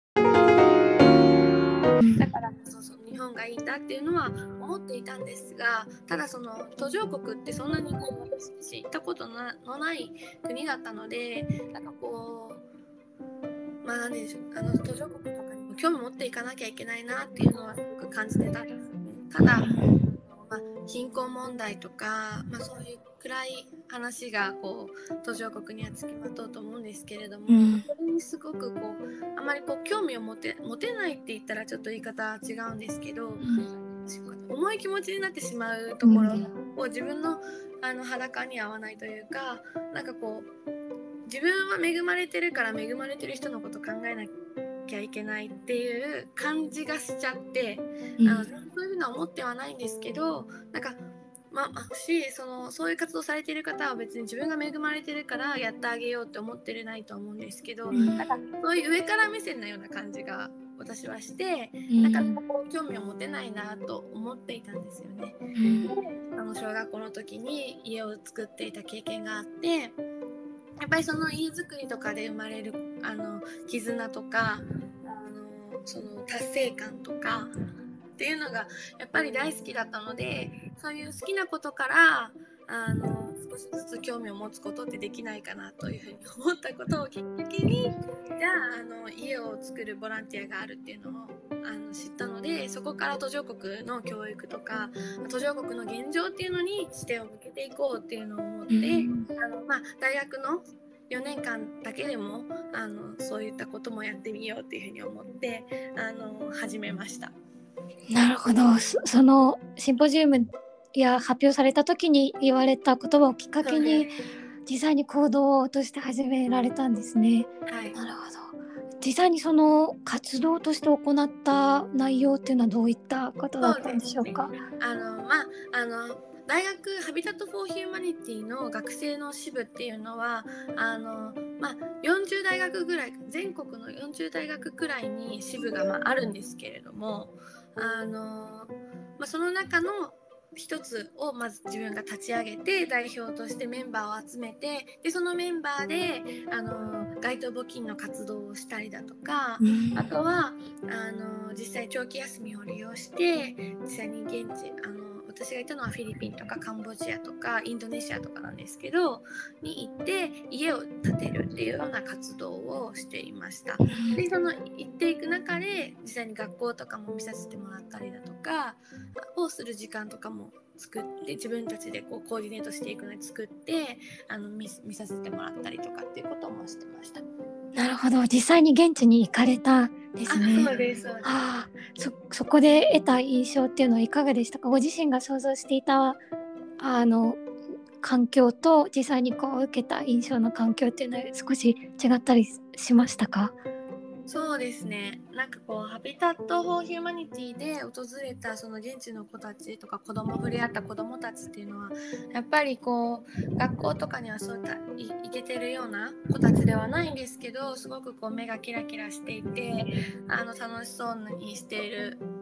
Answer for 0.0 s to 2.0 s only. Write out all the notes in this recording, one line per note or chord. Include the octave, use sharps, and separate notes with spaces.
A#2 F#3 G#4
A#4
F4 G#4
G#4
D#4 F#4
D#2 D#3 F#3 C#4 F4
D#3 B3 D#4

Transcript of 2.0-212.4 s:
だからそうそう日本がいいんだっていうのは思っていたんですがただその途上国ってそんなにこう私行ったことのない国だったのでなんかこうまあ何でしょうあの途上国とかにも興味持っていかなきゃいけないなっていうのはすごく感じてたんですよね。ただまあ、貧困問題とか、まあ、そういう暗い話がこう途上国にはつきまとうと思うんですけれども、うん、それにすごくこうあまりこう興味を持て持てないって言ったらちょっと言い方違うんですけど、うん、重い気持ちになってしまうところを自分のあの裸に合わないというかなんかこう自分は恵まれてるから恵まれてる人のこと考えなきゃいけないっていう感じがしちゃって、うん、あのそういうふうな思ってはないんですけどなんかまあ、しそのそういう活動されている方は別に自分が恵まれてるからやってあげようって思ってるないと思うんですけど、うん、なんかそういう上から目線のような感じが私はして、うん、なんかここ興味を持てないなと思っていたんですよね。うん、あの小学校の時に家を作っていた経験があってやっぱりその家づくりとかで生まれるあの絆とかあのその達成感とかっていうのがやっぱり大好きだったのでそういう好きなことからあの少しずつ興味を持つことってできないかなというふうに思ったことをきっかけにじゃああの家を作るボランティアがあるっていうのをあの知ったのでそこから途上国の教育とか途上国の現状っていうのに視点を向けていこうっていうのを思って、あのまあ、大学の 4年間だけでもあのそういったこともやってみようっていうふうに思って あの始めました。なるほどそのシンポジウムや発表された時に言われた言葉をきっかけに実際に行動として始められたんですね。はい、なるほど実際にその活動として行った内容っていうのはどういったことだったんでしょうか？うね、あのまああの大学 Habitat for Humanity の学生の支部っていうのは あの、まあ、40大学ぐらい全国の40大学くらいに支部が、まあ、あるんですけれども あの、まあ、その中の一つをまず自分が立ち上げて代表としてメンバーを集めてでそのメンバーであの街頭募金の活動をしたりだとか、あとはあの実際長期休みを利用して実際に現地あの私がいたのはフィリピンとかカンボジアとかインドネシアとかなんですけどに行って家を建てるっていうような活動をしていましたでその行っていく中で実際に学校とかも見させてもらったりだとかをする時間とかも作って自分たちでこうコーディネートしていくのに作ってあの見見させてもらったりとかっていうこともしてました。なるほど実際に現地に行かれたですね。そうですそうです。あそそこで得た印象っていうのはいかがでしたか？ご自身が想像していたあの環境と実際にこう受けた印象の環境っていうのは少し違ったりしましたか？そうですね。なんかこう Habitat for Humanity で訪れたその現地の子たちとか子供触れ合った子供たちっていうのは やっぱりこう学校とかにはそういったいけてるような子たちではないんですけどすごくこう目がキラキラしていてあの楽しそうにしている